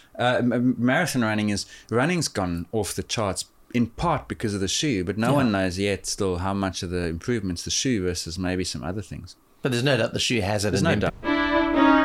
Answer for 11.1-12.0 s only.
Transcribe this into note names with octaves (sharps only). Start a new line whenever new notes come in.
D4 E4
C#4 D#4